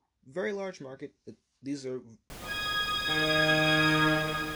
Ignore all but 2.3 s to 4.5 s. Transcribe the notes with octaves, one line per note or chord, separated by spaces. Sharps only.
D#6 G#6
D#3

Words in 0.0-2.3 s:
very large market. These are,